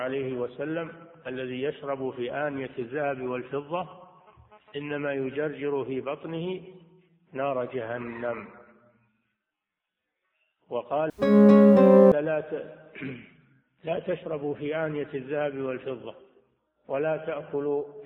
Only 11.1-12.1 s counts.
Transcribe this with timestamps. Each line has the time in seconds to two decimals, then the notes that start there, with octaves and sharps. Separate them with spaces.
11.22 G#3 C#4 C#5
11.49 C#4 C#5
11.76 G3 C4 C5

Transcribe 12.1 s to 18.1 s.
لا لا تشربوا في آنية الذهب والفضة ولا تأكلوا